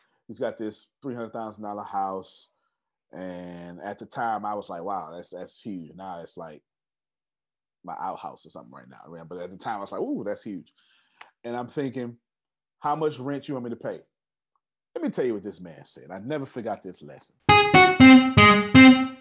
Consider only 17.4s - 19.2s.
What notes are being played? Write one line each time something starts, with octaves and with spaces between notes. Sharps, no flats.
G#4
F#4
C4
G#3
C4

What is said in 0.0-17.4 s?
he's got this three hundred thousand dollar house, and at the time I was like, wow, that's that's huge. Now it's like my outhouse or something right now. But at the time I was like, ooh, that's huge. And I'm thinking, how much rent you want me to pay? Let me tell you what this man said. I never forgot this lesson.